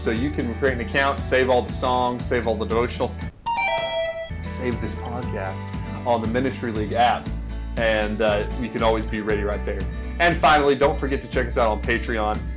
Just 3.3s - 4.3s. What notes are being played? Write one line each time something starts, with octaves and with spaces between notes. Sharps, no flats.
A#5
G5
E5
E5